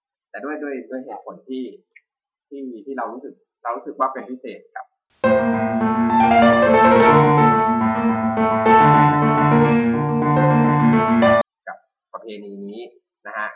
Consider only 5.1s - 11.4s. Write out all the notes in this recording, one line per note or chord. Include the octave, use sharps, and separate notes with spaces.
A2 C5
A#3
A2
A#2
A3
A#2
A#2 A5
A#3 G5
F5
A#2 D5
A#2 D5
A3 C5
A4
A#2 C5
A#4
A3 A4
D3 A#4
D3
A#2 A4
A3
A#2
A2
A#3
A2
A2
A3
A2
A3 A4
D3
D3
D3
A3
D3
A#2 A#4
A#3
A#2
D3
A#3
D3
D3 C5
A#3
D3
A#2
A3
A#2
A2 D5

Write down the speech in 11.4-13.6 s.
กับประเพณีนี้